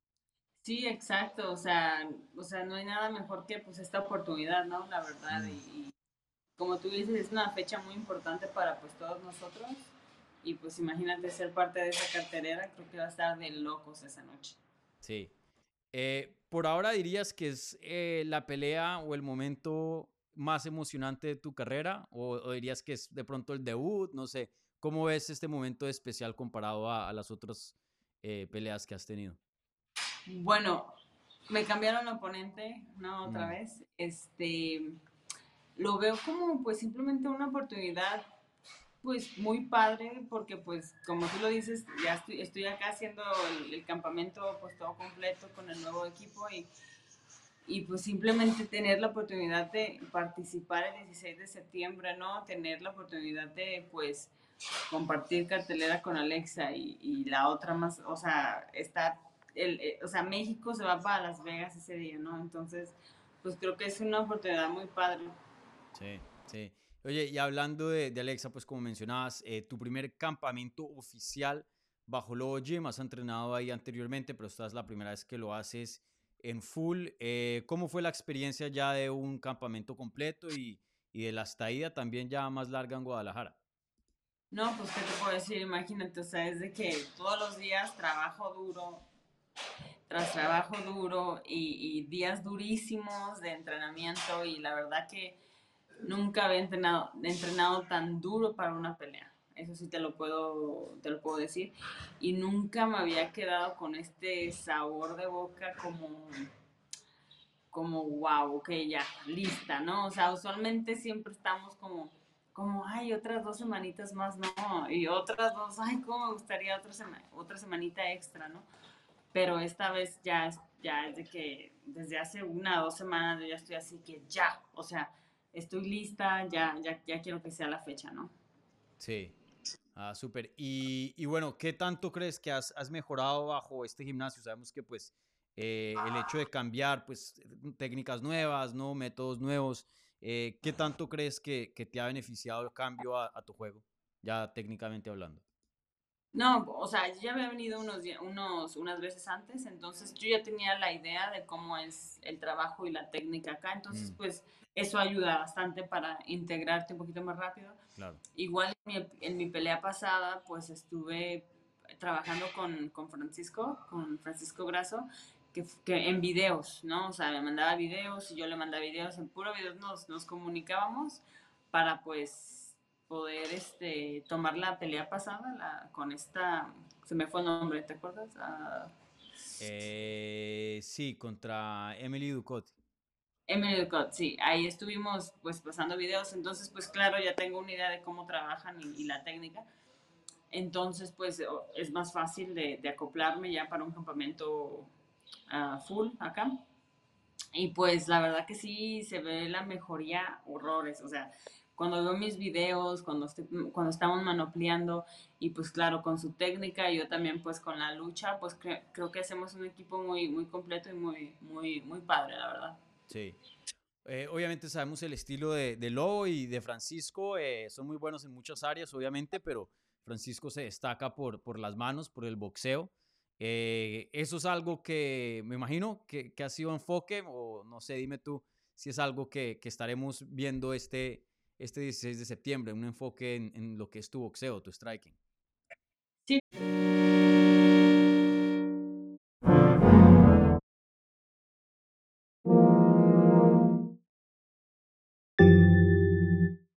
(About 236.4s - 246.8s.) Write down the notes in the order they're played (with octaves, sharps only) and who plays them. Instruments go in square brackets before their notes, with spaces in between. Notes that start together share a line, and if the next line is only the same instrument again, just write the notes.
[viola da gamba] F#3 D4 A#4
[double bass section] F2 B2 D3 F3
F1 F#2 F3 G#3 A#3 B3
E2 D3
[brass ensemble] E3 F3 G#3 A#3
[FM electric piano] F#2 E3 F3 G4 A6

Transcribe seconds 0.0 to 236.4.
Sí, exacto, o sea, o sea, no hay nada mejor que pues esta oportunidad, ¿no? La verdad, mm. y, como tú dices, es una fecha muy importante para pues todos nosotros y pues imagínate ser parte de esa carterera, creo que va a estar de locos esa noche. Sí, eh, por ahora dirías que es eh, la pelea o el momento más emocionante de tu carrera o, dirías que es de pronto el debut, no sé, ¿cómo ves este momento especial comparado a, las otras eh, peleas que has tenido? Bueno, me cambiaron el oponente una otra mm. vez, este, lo veo como pues simplemente una oportunidad pues muy padre porque pues como tú lo dices, ya estoy, estoy acá haciendo el, campamento pues todo completo con el nuevo equipo y, y pues simplemente tener la oportunidad de participar el 16 de septiembre, ¿no? Tener la oportunidad de pues compartir cartelera con Alexa y, la otra más, o sea, está, el, eh, o sea, México se va para Las Vegas ese día, ¿no? Entonces, pues creo que es una oportunidad muy padre. Sí, sí. Oye, y hablando de, Alexa, pues como mencionabas, eh, tu primer campamento oficial bajo Lobo Gym, has entrenado ahí anteriormente, pero esta es la primera vez que lo haces en full. Eh, ¿Cómo fue la experiencia ya de un campamento completo y, y de la estadía también ya más larga en Guadalajara? No, pues qué te puedo decir, imagínate, o sea, es de que todos los días trabajo duro, tras trabajo duro y, y días durísimos de entrenamiento y la verdad que nunca había entrenado, entrenado tan duro para una pelea. Eso sí te lo puedo, te lo puedo decir. Y nunca me había quedado con este sabor de boca como, como wow, ok, ya, lista, ¿no? O sea, usualmente siempre estamos como, como, ay, otras dos semanitas más, no, y otras dos, ay, cómo me gustaría otra, otra semanita extra, ¿no? Pero esta vez ya, ya es de que desde hace una o dos semanas yo ya estoy así que ya, o sea, estoy lista, ya, ya, ya quiero que sea la fecha, ¿no? Sí. Ah, súper. Y, y, bueno, ¿qué tanto crees que has, has, mejorado bajo este gimnasio? Sabemos que pues eh, el hecho de cambiar, pues, técnicas nuevas, ¿no? Métodos nuevos. Eh, ¿Qué tanto crees que, te ha beneficiado el cambio a, tu juego, ya técnicamente hablando? No, o sea, yo ya había venido unos, unos, unas veces antes, entonces yo ya tenía la idea de cómo es el trabajo y la técnica acá, entonces mm. pues eso ayuda bastante para integrarte un poquito más rápido. Claro. Igual en mi, en mi pelea pasada, pues estuve trabajando con, con Francisco, con Francisco Grasso, que, que, en videos, ¿no? O sea, me mandaba videos y yo le mandaba videos, en puro videos nos, nos comunicábamos para pues poder este, tomar la pelea pasada la, con esta, se me fue el nombre, ¿te acuerdas? Ah, eh, sí, contra Emily Ducot. Emily Ducot, sí, ahí estuvimos pues pasando videos, entonces pues claro, ya tengo una idea de cómo trabajan y, la técnica. Entonces, pues es más fácil de, de acoplarme ya para un campamento full acá. Y pues la verdad que sí se ve la mejoría horrores, o sea, cuando veo mis videos, cuando, cuando estamos manopleando y pues claro, con su técnica y yo también pues con la lucha, pues creo que hacemos un equipo muy, muy completo y muy, muy, muy padre, la verdad. Sí. Eh, obviamente sabemos el estilo de, de Lobo y de Francisco, eh, son muy buenos en muchas áreas, obviamente, pero Francisco se destaca por, por las manos, por el boxeo. Eh, eso es algo que me imagino que, que, ha sido enfoque, o no sé, dime tú si es algo que, que estaremos viendo este, este 16 de septiembre, un enfoque en, en, lo que es tu boxeo, tu striking. Sí,